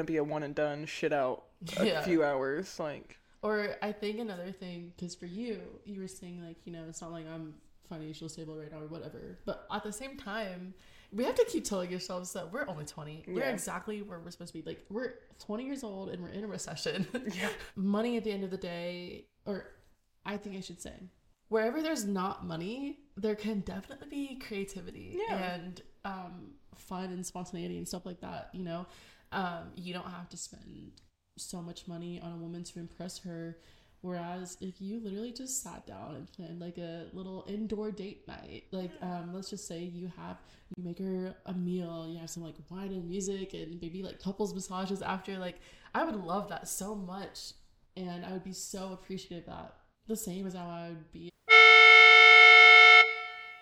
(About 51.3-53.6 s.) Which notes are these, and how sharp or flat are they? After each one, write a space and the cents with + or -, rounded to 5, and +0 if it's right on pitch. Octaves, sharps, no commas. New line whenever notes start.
A4 +20 F#5 -40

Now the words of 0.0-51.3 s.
be a one and done shit out a Yeah. few hours like Or I think another thing, because for you, you were saying like, you know, it's not like I'm financially stable right now or whatever. But at the same time, we have to keep telling ourselves that we're only 20. We're exactly where we're supposed to be. Like, we're 20 years old and we're in a recession. Yeah. money at the end of the day, or I think I should say, wherever there's not money, there can definitely be creativity Yeah. and um, fun and spontaneity and stuff like that. You know, um, you don't have to spend so much money on a woman to impress her. Whereas if you literally just sat down and planned like a little indoor date night, like um, let's just say you have you make her a meal, you have some like wine and music and maybe like couples massages after, like I would love that so much and I would be so appreciative of that. The same as how I would be